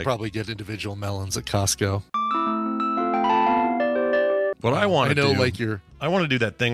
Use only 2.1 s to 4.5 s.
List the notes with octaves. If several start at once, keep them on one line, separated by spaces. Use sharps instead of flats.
A3 D6
C4 E4 E6
A3
C4 E4
A3 E6
C4 F4 A4 F5
A3 G5
B5
C4 F4 A4 A5
B3 F5
E4 G4
B3 D5
E4 G4 C5
D4 D5
G4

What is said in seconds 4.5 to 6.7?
What I want I to know, do, like your I want to do that thing